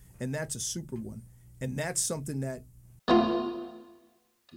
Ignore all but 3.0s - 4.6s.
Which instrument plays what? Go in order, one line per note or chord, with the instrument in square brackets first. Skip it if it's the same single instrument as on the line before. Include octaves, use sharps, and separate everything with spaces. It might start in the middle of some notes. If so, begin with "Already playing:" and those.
[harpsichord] A3 B3 F4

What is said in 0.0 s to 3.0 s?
and that's a super one, and that's something that